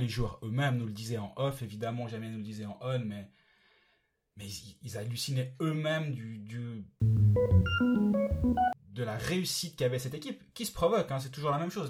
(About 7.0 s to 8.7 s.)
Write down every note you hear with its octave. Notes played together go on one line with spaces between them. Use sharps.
A2
G#2
B4
F#2
F6
B3
G#3
C#5
D#2
B3
F#5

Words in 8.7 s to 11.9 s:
de la réussite qu'avait cette équipe, qui se provoque. Hein, c'est toujours la même chose.